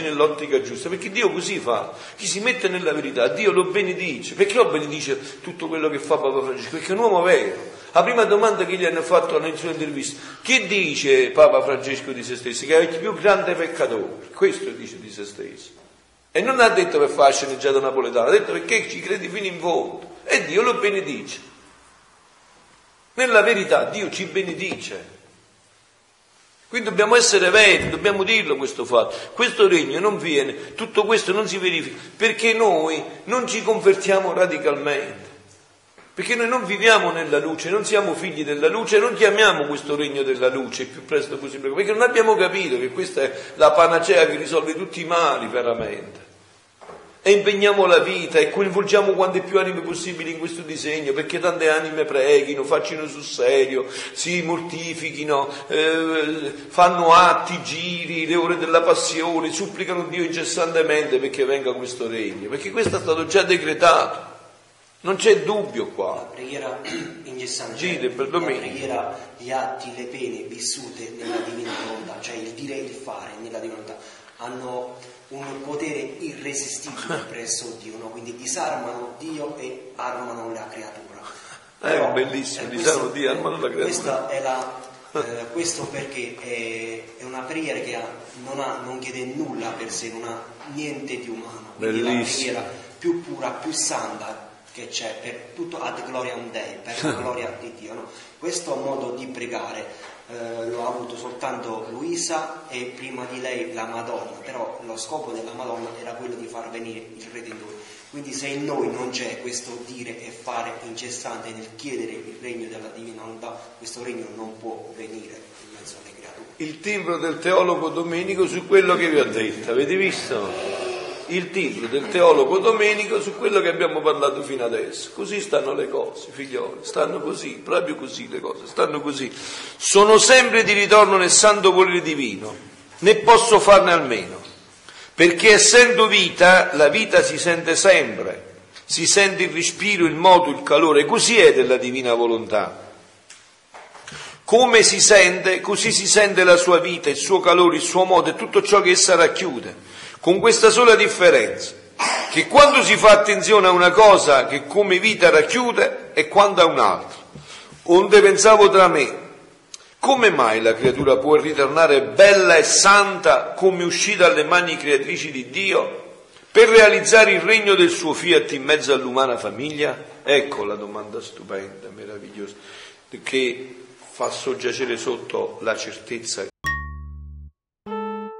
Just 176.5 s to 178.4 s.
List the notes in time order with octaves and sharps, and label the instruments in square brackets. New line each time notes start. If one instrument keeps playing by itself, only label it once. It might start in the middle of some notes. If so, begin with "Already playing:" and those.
[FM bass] D2 [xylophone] C#6 A#6
[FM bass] G#3 [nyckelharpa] A4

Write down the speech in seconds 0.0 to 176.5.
nell'ottica giusta, perché Dio così fa. Chi si mette nella verità, Dio lo benedice. Perché lo benedice tutto quello che fa Papa Francesco? Perché è un uomo vero. La prima domanda che gli hanno fatto nella sua intervista, che dice Papa Francesco di se stesso? Che è il più grande peccatore. Questo dice di se stesso. E non ha detto per fare sceneggiato napoletano, ha detto perché ci credi fino in fondo. E Dio lo benedice. Nella verità Dio ci benedice. Quindi dobbiamo essere veri, dobbiamo dirlo questo fatto. Questo regno non viene, tutto questo non si verifica perché noi non ci convertiamo radicalmente. Perché noi non viviamo nella luce, non siamo figli della luce, non chiamiamo questo regno della luce il più presto possibile, perché non abbiamo capito che questa è la panacea che risolve tutti i mali veramente e impegniamo la vita e coinvolgiamo quante più anime possibili in questo disegno perché tante anime preghino, facciano sul serio, si mortifichino, eh, fanno atti, giri, le ore della passione, supplicano Dio incessantemente perché venga questo regno, perché questo è stato già decretato. Non c'è dubbio qua. La preghiera incessante, per la preghiera, gli atti, le pene vissute nella divina volontà, cioè il dire e il fare nella divina volontà, hanno un potere irresistibile presso Dio, no? quindi disarmano Dio e armano la creatura. È Però, bellissimo, eh, disarmano Dio e armano la creatura. È la, eh, questo perché è, è, una preghiera che ha, non, ha, non, chiede nulla per sé, non ha niente di umano. Quindi bellissimo. la preghiera più pura, più santa che c'è, per tutto ad gloria Dei, per la gloria di Dio. No? Questo modo di pregare eh, lo ha avuto soltanto Luisa e prima di lei la Madonna, però lo scopo della Madonna era quello di far venire il Redentore. Quindi se in noi non c'è questo dire e fare incessante nel chiedere il regno della divina volontà, questo regno non può venire in mezzo alle creature. Il timbro del teologo Domenico su quello che vi ho detto, avete visto? Il titolo del teologo Domenico su quello che abbiamo parlato fino adesso. Così stanno le cose, figlioli, stanno così, proprio così le cose, stanno così. Sono sempre di ritorno nel santo volere divino, né posso farne almeno, perché essendo vita, la vita si sente sempre, si sente il respiro, il moto, il calore, così è della divina volontà. Come si sente, così si sente la sua vita, il suo calore, il suo modo e tutto ciò che essa racchiude con questa sola differenza, che quando si fa attenzione a una cosa che come vita racchiude e quando a un'altra. Onde pensavo tra me, come mai la creatura può ritornare bella e santa come uscita dalle mani creatrici di Dio per realizzare il regno del suo fiat in mezzo all'umana famiglia? Ecco la domanda stupenda, meravigliosa, che fa soggiacere sotto la certezza